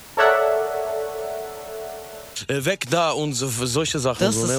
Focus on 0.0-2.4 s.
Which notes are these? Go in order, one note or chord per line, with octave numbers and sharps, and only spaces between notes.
A4 A#4 C#5 D5 E5 F#5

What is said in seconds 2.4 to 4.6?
komm äh, weg da und so, solche Sachen. Das so, ne?